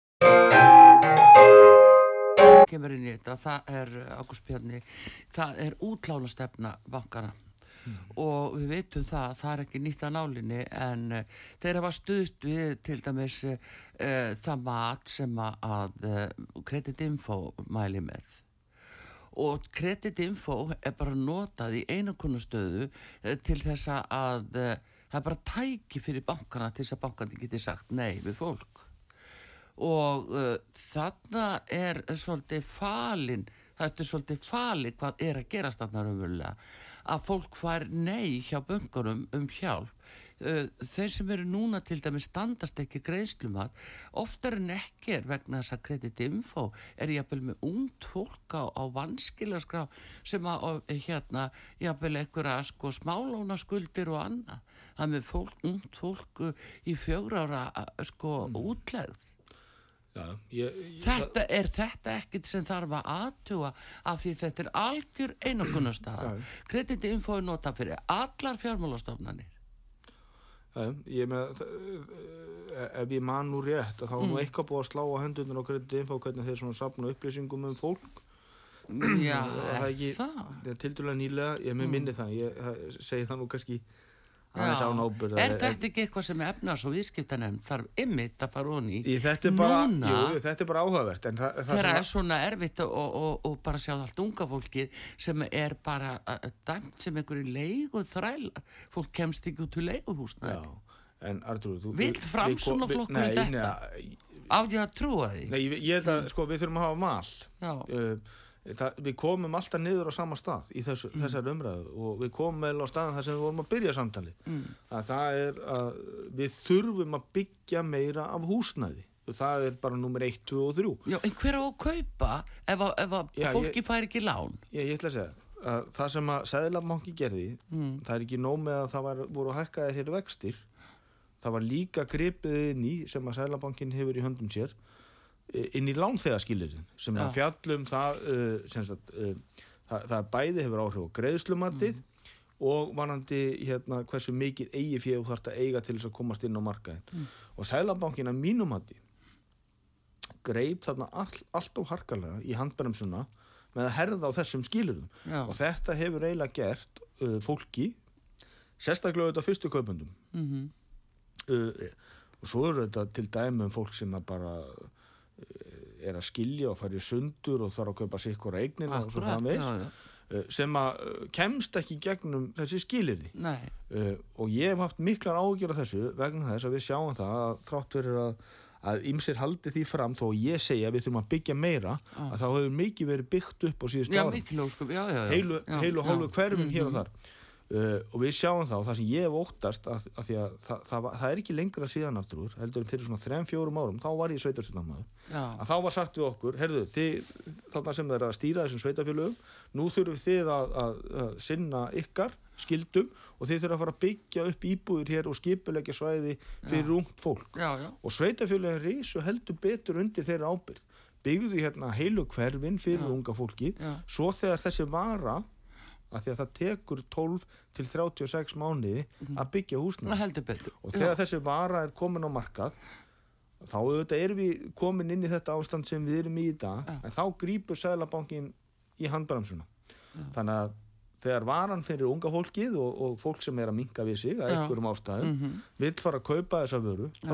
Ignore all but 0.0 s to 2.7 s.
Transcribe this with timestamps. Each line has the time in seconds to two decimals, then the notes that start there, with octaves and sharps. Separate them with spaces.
0.21 F3 A#3
0.51 C3 E4 G4 G#5
1.02 D#3
1.17 G#5
1.34 G#4 C5 D#5
2.37 F#3 G#3 C#5 G5